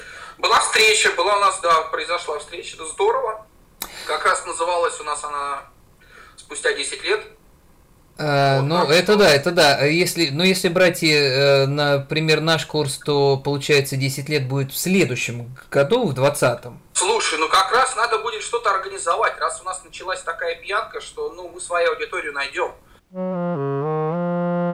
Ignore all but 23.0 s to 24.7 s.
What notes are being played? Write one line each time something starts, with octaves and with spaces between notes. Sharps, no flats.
F#3
F3
C#3
D#3
F3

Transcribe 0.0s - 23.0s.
Была встреча, была у нас, да, произошла встреча, это здорово. Как раз называлась у нас она спустя 10 лет. А, вот, ну, это да, это да. Если, ну, если брать, э, например, наш курс, то получается 10 лет будет в следующем году, в 20-м. Слушай, ну как раз надо будет что-то организовать, раз у нас началась такая пьянка, что ну, мы свою аудиторию найдем